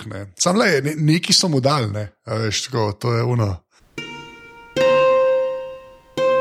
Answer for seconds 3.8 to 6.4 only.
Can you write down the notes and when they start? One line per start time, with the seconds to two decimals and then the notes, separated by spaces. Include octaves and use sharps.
3.98 A#4
4.77 C5 A#5
6.17 C5